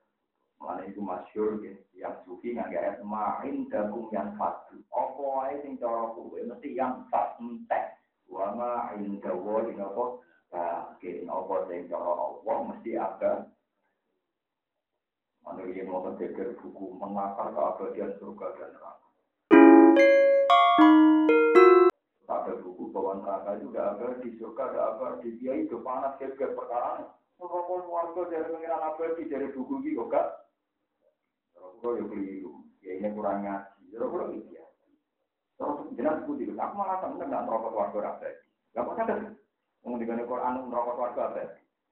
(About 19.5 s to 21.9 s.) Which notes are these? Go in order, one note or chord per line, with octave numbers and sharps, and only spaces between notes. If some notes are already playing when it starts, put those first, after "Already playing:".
C#4 E4 F4 G#4
C#5 C7
F5 C#6 D6
D#4 B5
A#4
F4 F#4 E6